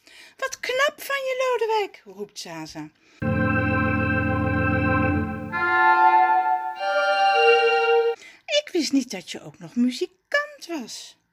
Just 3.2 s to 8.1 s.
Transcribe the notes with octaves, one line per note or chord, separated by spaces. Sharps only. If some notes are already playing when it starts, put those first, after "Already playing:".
F2 A2 D3 C5 G5 E6
F4 F#5 A5
D5 G5 F6
A#4